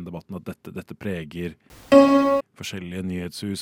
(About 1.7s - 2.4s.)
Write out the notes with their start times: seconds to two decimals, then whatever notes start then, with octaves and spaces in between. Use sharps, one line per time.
1.92 C#4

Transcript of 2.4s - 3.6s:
forskjellige nyhetshus